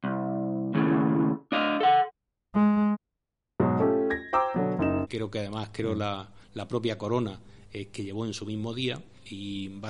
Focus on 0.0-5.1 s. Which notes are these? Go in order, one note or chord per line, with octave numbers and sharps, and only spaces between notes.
C2
D#2 A2 C#3
D4 D#5 F5
A4 F#5
G#3
G#2 B2 F#3
A3 C#4 F4 G4 A4
G#6 A#6
C5 G5 A#5 D6 E6
B2 D3 F#3 B3
F#1 D#4 E7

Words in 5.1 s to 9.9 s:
creo que además creo la, la propia corona eh, que llevó en su mismo día y va